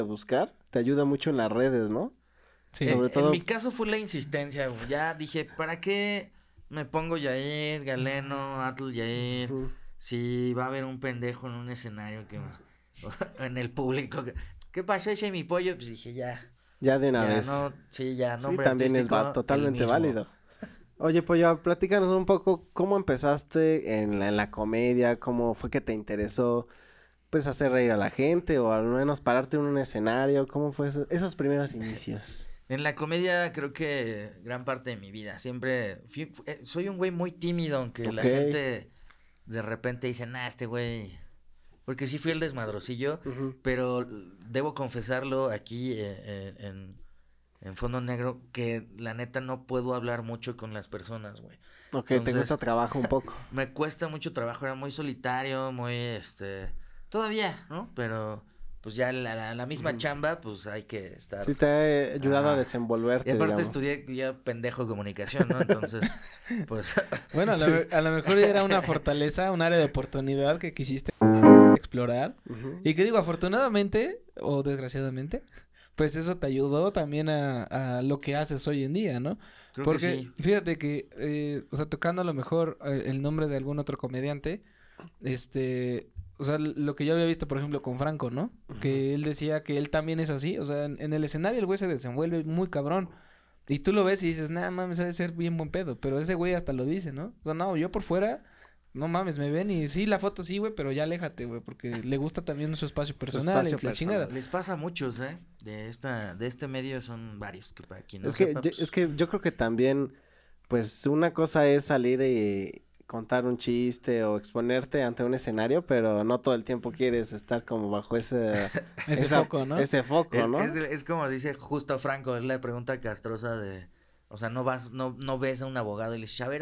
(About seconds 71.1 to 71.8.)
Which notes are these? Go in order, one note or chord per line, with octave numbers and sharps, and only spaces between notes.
A2
G#3 C4 D#4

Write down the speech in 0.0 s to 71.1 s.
buscar te ayuda mucho en las redes, ¿no? Sí. en, sobre en todo- mi caso fue la insistencia, güey. Ya dije, ¿para qué me pongo Yair, Galeno, Atl Yair? Si va a haber un pendejo en un escenario que... en el público. que, ¿Qué pasó ese mi pollo? Pues dije, ya. Ya de una ya, vez. no, sí, ya, sí, nombre también es va- totalmente válido. Oye, Pollo, platícanos un poco cómo empezaste en la, en la comedia, cómo fue que te interesó, pues, hacer reír a la gente o al menos pararte en un escenario, cómo fue eso- esos primeros inicios. En la comedia creo que gran parte de mi vida. Siempre fui- eh, soy un güey muy tímido, aunque la gente de repente dice, nah, este güey... Porque sí fui el desmadrocillo, pero debo confesarlo aquí eh, eh, en, en Fondo Negro que la neta no puedo hablar mucho con las personas, güey. Ok, te Entonces- cuesta trabajo un poco. Me cuesta mucho trabajo, era muy solitario, muy este... Todavía, ¿no? Pero pues ya la, la- la misma chamba, pues hay que estar... Sí, te ha ayudado a desenvolverte. Y aparte digamos. estudié ya pendejo de comunicación, ¿no? Entonces, pues... Bueno, a, lo, a lo mejor era una fortaleza, un área de oportunidad que quisiste